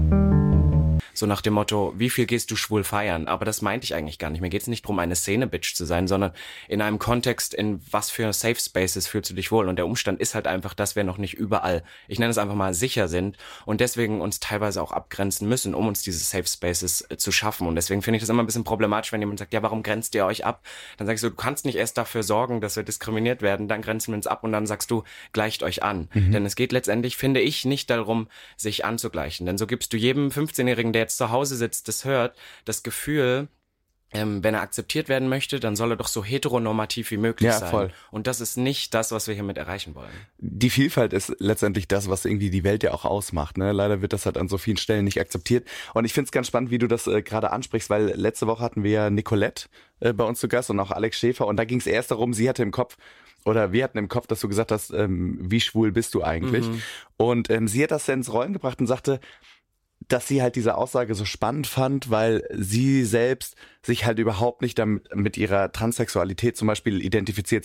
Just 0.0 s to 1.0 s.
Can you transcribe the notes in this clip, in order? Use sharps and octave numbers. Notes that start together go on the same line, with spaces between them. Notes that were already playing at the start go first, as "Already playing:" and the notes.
Already playing: D#2
G3
D3
D#2
D#2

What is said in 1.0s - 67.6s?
So nach dem Motto, wie viel gehst du schwul feiern? Aber das meinte ich eigentlich gar nicht. Mir geht es nicht darum, eine Szene-Bitch zu sein, sondern in einem Kontext, in was für Safe Spaces fühlst du dich wohl? Und der Umstand ist halt einfach, dass wir noch nicht überall, ich nenne es einfach mal, sicher sind und deswegen uns teilweise auch abgrenzen müssen, um uns diese Safe Spaces äh, zu schaffen. Und deswegen finde ich das immer ein bisschen problematisch, wenn jemand sagt, ja, warum grenzt ihr euch ab? Dann sagst du, du kannst nicht erst dafür sorgen, dass wir diskriminiert werden, dann grenzen wir uns ab und dann sagst du, gleicht euch an. Denn es geht letztendlich, finde ich, nicht darum, sich anzugleichen. Denn so gibst du jedem 15-Jährigen, der jetzt zu Hause sitzt, das hört, das Gefühl, ähm, wenn er akzeptiert werden möchte, dann soll er doch so heteronormativ wie möglich Ja, sein. voll. Und das ist nicht das, was wir hiermit erreichen wollen. die Vielfalt ist letztendlich das, was irgendwie die Welt ja auch ausmacht. Ne? Leider wird das halt an so vielen Stellen nicht akzeptiert. Und ich finde es ganz spannend, wie du das äh, gerade ansprichst, weil letzte Woche hatten wir ja Nicolette äh, bei uns zu Gast und auch Alex Schäfer. Und da ging es erst darum, sie hatte im Kopf, oder wir hatten im Kopf, dass du gesagt hast, ähm, wie schwul bist du eigentlich? Und ähm, sie hat das dann ins Rollen gebracht und sagte, dass sie halt diese Aussage so spannend fand, weil sie selbst sich halt überhaupt nicht damit mit ihrer Transsexualität zum Beispiel identifiziert.